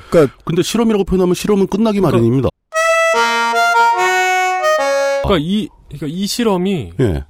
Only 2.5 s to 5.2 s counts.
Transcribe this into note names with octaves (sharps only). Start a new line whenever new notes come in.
E5
A#3
F5
A#4
F#4
D#5
C#4